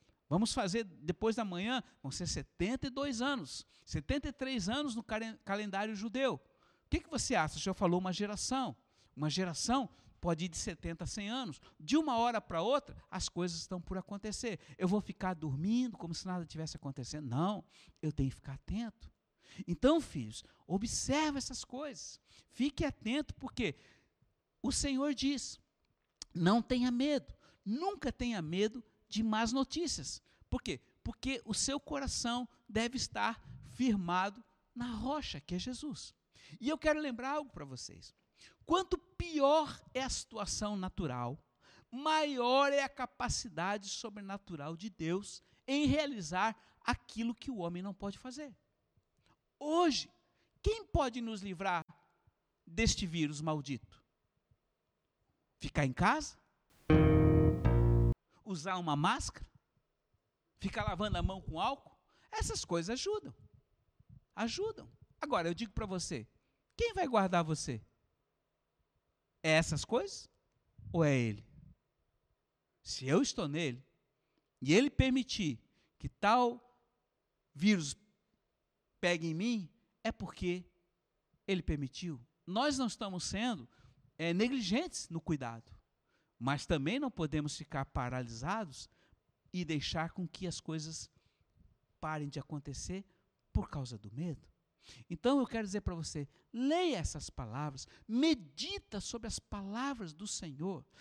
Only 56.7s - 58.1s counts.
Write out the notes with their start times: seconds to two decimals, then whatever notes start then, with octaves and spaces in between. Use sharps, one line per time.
56.90 D#1 F2 D#3
57.65 A#1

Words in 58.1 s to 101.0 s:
Usar uma máscara? Ficar lavando a mão com álcool? Essas coisas ajudam. Ajudam. Agora, eu digo para você: quem vai guardar você? É essas coisas? Ou é Ele? Se eu estou nele, e Ele permitir que tal vírus pegue em mim, é porque ele permitiu. Nós não estamos sendo é, negligentes no cuidado, mas também não podemos ficar paralisados e deixar com que as coisas parem de acontecer por causa do medo. Então eu quero dizer para você, leia essas palavras, medita sobre as palavras do Senhor.